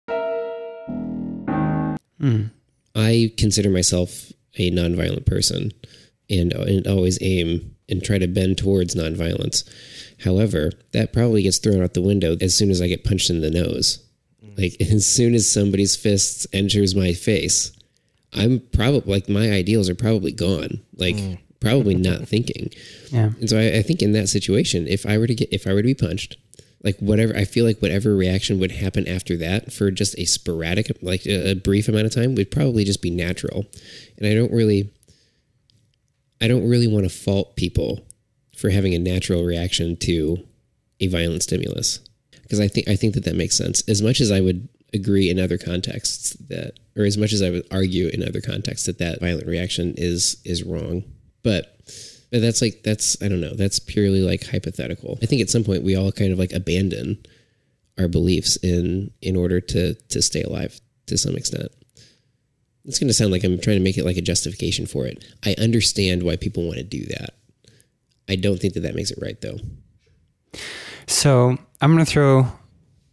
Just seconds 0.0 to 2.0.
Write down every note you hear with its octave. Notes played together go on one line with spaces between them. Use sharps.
A#4 E5
E1
G#1 D#2 D#3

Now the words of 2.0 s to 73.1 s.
hmm. I consider myself a nonviolent person and, and always aim and try to bend towards nonviolence. However, that probably gets thrown out the window as soon as I get punched in the nose. Mm. Like as soon as somebody's fists enters my face, I'm probably like my ideals are probably gone. Like mm. Probably not thinking. Yeah. And so I, I think in that situation, if I were to get if I were to be punched, like whatever I feel like whatever reaction would happen after that for just a sporadic like a, a brief amount of time would probably just be natural. And I don't really I don't really want to fault people for having a natural reaction to a violent stimulus because I think I think that that makes sense. As much as I would agree in other contexts that, or as much as I would argue in other contexts that that violent reaction is is wrong, but but that's like that's I don't know. That's purely like hypothetical. I think at some point we all kind of like abandon our beliefs in in order to to stay alive to some extent. It's going to sound like I'm trying to make it like a justification for it. I understand why people want to do that. I don't think that that makes it right though. So I'm going to throw